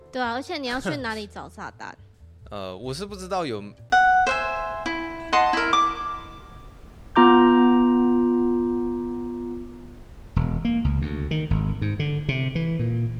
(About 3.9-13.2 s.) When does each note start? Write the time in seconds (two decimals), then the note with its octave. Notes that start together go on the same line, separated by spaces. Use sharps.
3.92 F#5
4.27 C5 E5 G#5
4.86 E4
5.33 D#5 F#5 A5 C6
5.53 E4 A#4
5.73 D6
7.16 B3 F4 A#5 D6 G6
10.36 E1
10.65 A#3
10.84 C#2
11.02 D2
11.31 D#3
11.50 G#1
11.81 G#2
11.99 D3
12.29 C3
12.55 E3
12.79 A#2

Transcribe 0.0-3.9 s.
对啊，而且你要去哪里找炸弹？呃，我是不知道有